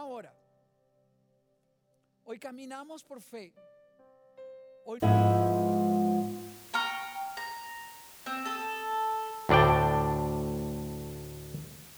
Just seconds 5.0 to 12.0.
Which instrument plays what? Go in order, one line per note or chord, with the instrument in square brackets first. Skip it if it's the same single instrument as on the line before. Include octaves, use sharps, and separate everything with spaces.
[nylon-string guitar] G#2 F3 G#3 B3 E4
[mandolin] G5 A#5 C#6 F6
A#5
C4
A4 D#6
[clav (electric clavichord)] D2 A2 D4 D5 G5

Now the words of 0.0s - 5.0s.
ahora. Hoy caminamos por fe. Hoy